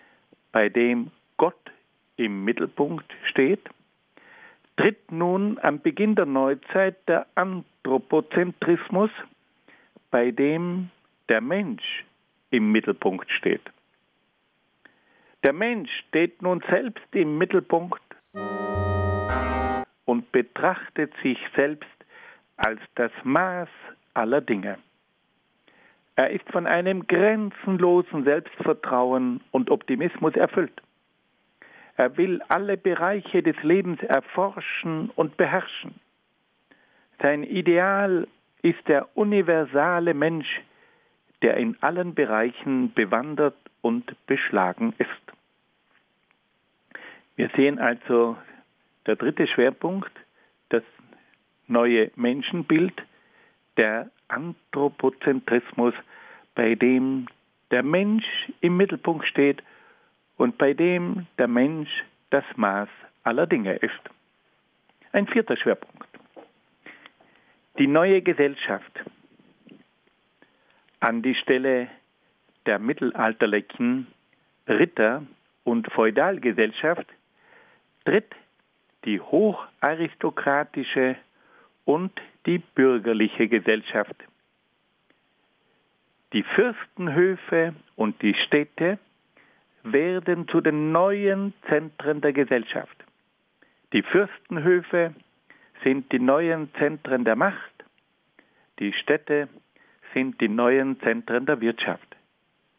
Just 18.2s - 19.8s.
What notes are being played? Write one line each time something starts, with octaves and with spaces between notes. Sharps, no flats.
G#2 G3 D#5
F#2
D2 C3 B3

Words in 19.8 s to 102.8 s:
und betrachtet sich selbst als das Maß aller Dinge. Er ist von einem grenzenlosen Selbstvertrauen und Optimismus erfüllt. Er will alle Bereiche des Lebens erforschen und beherrschen. Sein Ideal ist der universale Mensch, der in allen Bereichen bewandert und beschlagen ist. Wir sehen also der dritte Schwerpunkt, das neue Menschenbild, der Anthropozentrismus, bei dem der Mensch im Mittelpunkt steht und bei dem der Mensch das Maß aller Dinge ist. Ein vierter Schwerpunkt. Die neue Gesellschaft. An die Stelle der mittelalterlichen Ritter- und Feudalgesellschaft tritt die hocharistokratische und die bürgerliche Gesellschaft. Die Fürstenhöfe und die Städte werden zu den neuen Zentren der Gesellschaft. Die Fürstenhöfe sind die neuen Zentren der Macht, die Städte sind die neuen Zentren der Wirtschaft.